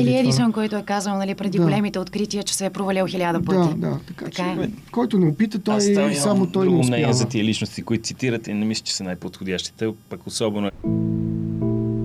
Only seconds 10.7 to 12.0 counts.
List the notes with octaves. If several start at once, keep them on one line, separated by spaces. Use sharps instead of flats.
A2 E3 A3 E4
A#2 A3 E4 G4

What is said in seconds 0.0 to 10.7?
или Едисон, който е казал нали, преди да. големите открития, че се е провалил хиляда пъти. Да, да. Така, така че, е. който не опита, той е, само той не успява. за тия личности, които цитирате, не мисля, че са най-подходящите. Пък особено